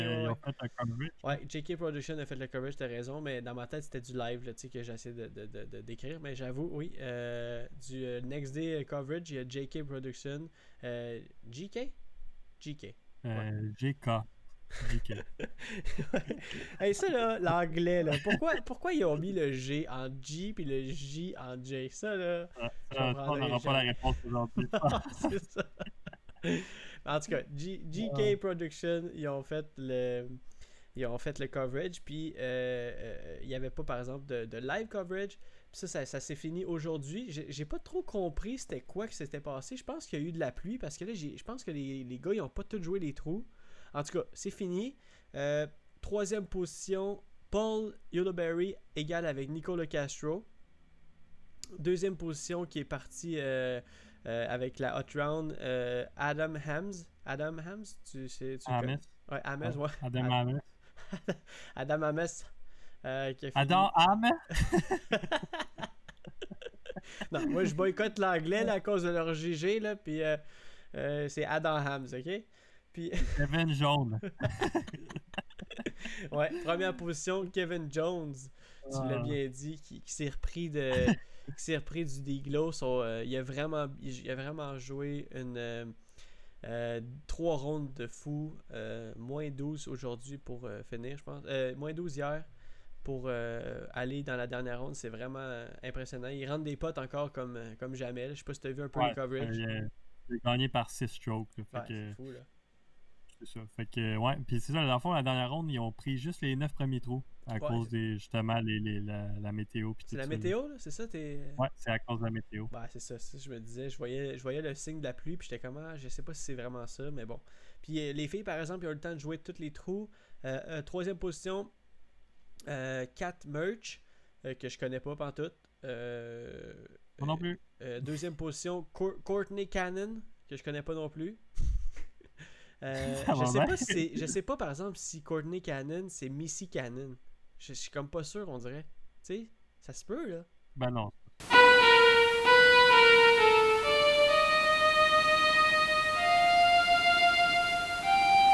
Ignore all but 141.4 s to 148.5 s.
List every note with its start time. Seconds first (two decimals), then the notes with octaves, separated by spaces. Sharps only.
141.51 B4
141.82 A#4
142.46 B4
142.92 A#4
143.39 A4
143.85 D5
144.31 D#5
146.18 F5
148.05 G5